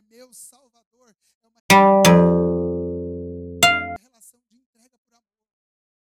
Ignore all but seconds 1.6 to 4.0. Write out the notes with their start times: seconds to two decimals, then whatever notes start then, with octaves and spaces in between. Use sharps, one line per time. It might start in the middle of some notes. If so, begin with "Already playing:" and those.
1.70 G3
2.05 F2
3.63 F5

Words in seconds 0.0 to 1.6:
meu Salvador, é uma